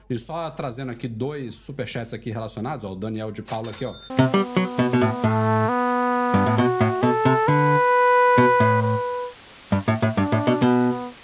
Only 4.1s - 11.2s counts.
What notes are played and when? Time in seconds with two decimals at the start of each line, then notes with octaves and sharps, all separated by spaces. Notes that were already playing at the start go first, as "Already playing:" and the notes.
Already playing: C4
4.19 C3
4.34 G3 B3
4.57 F#3
4.79 B2
4.93 B2
5.01 A2
5.24 A2 A3
5.69 B3
6.34 G2
6.46 A2
6.58 B2 F#4
6.81 A2
7.03 B2 A4
7.25 C3
7.48 D3 B4
8.38 B2
8.60 A2
8.82 B4
9.72 G2
9.88 A2
10.02 A2
10.17 G2 D4
10.32 A2
10.47 B2
10.62 B2 B3